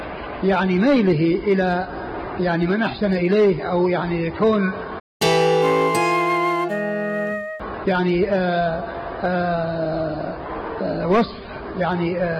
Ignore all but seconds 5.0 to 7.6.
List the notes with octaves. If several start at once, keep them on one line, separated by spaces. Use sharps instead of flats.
E3 G4 A4 B4
C#4 C6
F4 G#5
G#3 D#5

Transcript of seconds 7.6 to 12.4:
يعني آآ آآ وصف يعني